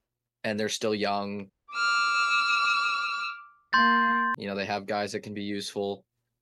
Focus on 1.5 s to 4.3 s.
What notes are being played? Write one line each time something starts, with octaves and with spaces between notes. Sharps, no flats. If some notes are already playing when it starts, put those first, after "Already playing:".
D6 E6 F6
A#3 C6 G6 A6